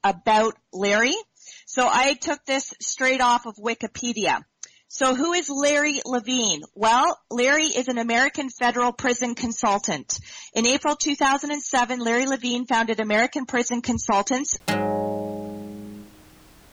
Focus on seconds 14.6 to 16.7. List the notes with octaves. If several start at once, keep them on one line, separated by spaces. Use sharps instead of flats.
G#2 F#3 G#3